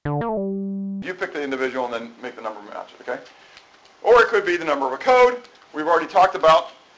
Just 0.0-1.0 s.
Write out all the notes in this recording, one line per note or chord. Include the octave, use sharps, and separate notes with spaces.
D3
A#3
A3
G3